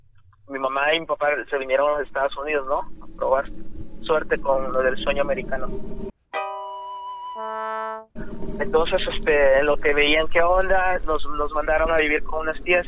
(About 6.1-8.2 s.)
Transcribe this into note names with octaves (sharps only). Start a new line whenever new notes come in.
G4 D5 D#5 B5
A3